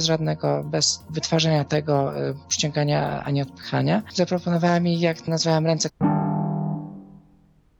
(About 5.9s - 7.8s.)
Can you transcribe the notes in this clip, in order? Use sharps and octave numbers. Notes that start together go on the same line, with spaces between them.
D#3 G3 B3 D4